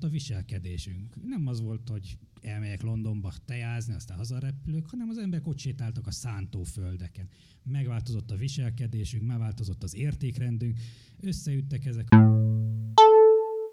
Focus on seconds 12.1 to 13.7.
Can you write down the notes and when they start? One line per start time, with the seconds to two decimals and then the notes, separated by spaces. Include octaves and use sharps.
12.12 A2
12.98 A4